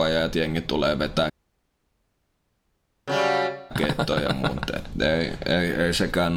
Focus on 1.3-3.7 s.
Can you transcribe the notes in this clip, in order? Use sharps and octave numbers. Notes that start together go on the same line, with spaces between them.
C#3 F#3 G3